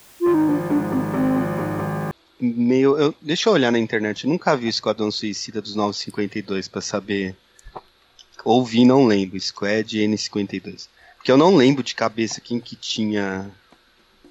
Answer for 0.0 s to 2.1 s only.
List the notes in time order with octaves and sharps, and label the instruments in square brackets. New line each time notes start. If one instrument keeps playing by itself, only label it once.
[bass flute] F4
[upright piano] G#1
[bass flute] D#4
[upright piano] F3 [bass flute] D4
[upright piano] G#2 [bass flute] D4
[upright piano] G#1 [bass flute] C4
[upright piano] G#1 [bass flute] C4
[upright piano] F3
G#2
G#1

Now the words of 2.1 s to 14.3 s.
meio. Eu, deixa eu olhar na internet. Eu nunca vi o Esquadrão Suicida dos 952 para saber. Ouvi, não lembro. Squad N52. Porque eu não lembro de cabeça quem que tinha.